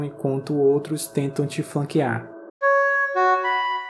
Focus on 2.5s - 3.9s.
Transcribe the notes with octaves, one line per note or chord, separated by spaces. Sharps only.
C#5
F#4
B5